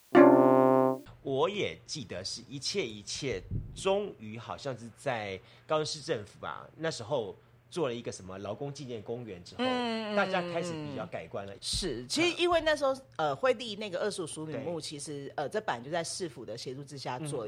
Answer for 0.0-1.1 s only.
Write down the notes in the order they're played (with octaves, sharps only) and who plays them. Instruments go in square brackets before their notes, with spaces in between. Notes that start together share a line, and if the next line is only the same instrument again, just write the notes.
[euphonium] C3 [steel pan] C#4 D4 F4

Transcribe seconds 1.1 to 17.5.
我也记得是一切一切，终于好像是在高雄市政府吧，那时候。做了一个什么劳工纪念公园之后，大家开始比较改观了。是，其实因为那时候呃，会立那个二十五淑女墓，其实呃，这版就在市府的协助之下做。